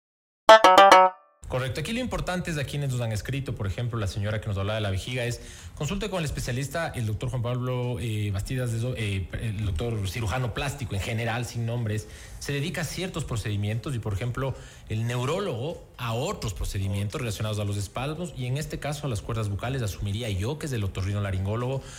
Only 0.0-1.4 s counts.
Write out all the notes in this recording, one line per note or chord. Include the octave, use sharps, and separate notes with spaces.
A3
F#3
G3
F#3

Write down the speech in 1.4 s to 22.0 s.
Correcto. Aquí lo importante es de quienes nos han escrito, por ejemplo, la señora que nos hablaba de la vejiga, es consulte con el especialista, el doctor Juan Pablo eh, Bastidas, eh, el doctor cirujano plástico en general, sin nombres. Se dedica a ciertos procedimientos y, por ejemplo, el neurólogo a otros procedimientos relacionados a los espasmos y en este caso a las cuerdas bucales asumiría yo que es el otorrino laringólogo,